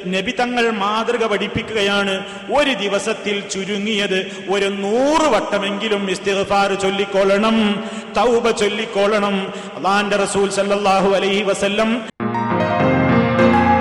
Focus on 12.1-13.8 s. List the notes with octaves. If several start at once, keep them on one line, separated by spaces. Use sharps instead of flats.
A#2 G#3
A#5
G#2 F3 A#3
D#5
F5
F2 C3 D#3 G#3 C5
A#2 F3 A#3
F2 F3 A#3 C5
G#5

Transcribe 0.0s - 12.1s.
നബി തങ്ങൾ മാതൃക പഠിപ്പിക്കുകയാണ്. ഒരു ദിവസത്തിൽ ചുരുങ്ങിയത് ഒരു നൂറ് വട്ടമെങ്കിലും ഇസ്തിഗ്ഫാർ ചൊല്ലിക്കൊള്ളണം തൗബ ചൊല്ലിക്കൊള്ളണം. അള്ളാന്റെ റസൂൽ സല്ലാഹു അലൈഹി വസല്ലം